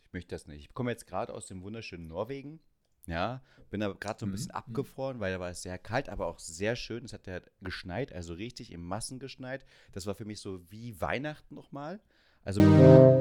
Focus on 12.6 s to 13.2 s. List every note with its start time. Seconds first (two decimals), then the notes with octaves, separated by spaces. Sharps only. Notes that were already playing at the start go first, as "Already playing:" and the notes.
Already playing: G2 D#3 G3 D#4
12.78 C3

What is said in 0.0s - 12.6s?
Ich möchte das nicht. Ich komme jetzt gerade aus dem wunderschönen Norwegen. Ja, bin da gerade so ein mhm, bisschen mhm. abgefroren, weil da war es sehr kalt, aber auch sehr schön. Es hat ja geschneit, also richtig im Massen geschneit. Das war für mich so wie Weihnachten nochmal. Also